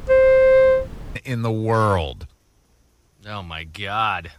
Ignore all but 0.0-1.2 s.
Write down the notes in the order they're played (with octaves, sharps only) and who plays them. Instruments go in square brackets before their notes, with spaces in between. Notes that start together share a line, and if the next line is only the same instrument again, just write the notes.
[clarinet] C5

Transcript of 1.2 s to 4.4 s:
in the world? Oh my God.